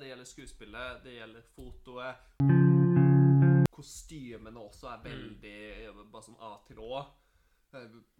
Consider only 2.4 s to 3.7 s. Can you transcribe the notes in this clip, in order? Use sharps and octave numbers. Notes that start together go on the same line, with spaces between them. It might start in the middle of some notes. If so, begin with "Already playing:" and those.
Already playing: C#3
F3
C#3
F3